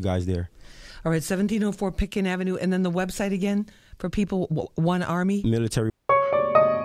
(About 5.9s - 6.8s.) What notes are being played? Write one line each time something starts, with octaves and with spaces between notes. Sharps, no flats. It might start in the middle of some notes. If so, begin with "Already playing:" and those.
C#5 C#6
D5 D6
D#5 D#6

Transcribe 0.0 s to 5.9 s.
guys there. All right, 1704 Pitkin Avenue, and then the website again for people, One Army, Military